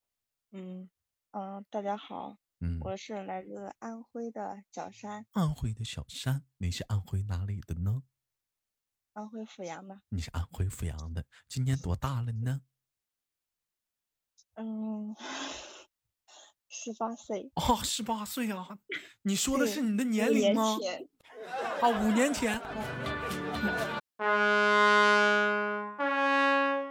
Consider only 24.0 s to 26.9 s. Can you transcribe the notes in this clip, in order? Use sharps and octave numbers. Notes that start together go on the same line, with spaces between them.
G#3
C#4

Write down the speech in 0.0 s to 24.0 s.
嗯嗯，大家好，嗯，我是来自安徽的小山。安徽的小山，你是安徽哪里的呢？安徽阜阳的。你是安徽阜阳的，今年多大了呢？嗯，十八岁。啊，十八岁啊！你说的是你的年龄吗？啊，五年前，